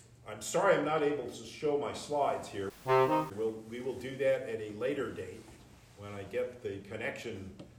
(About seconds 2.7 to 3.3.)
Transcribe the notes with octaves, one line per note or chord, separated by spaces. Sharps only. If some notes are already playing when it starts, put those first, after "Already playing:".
C3
D#3 C4 D#4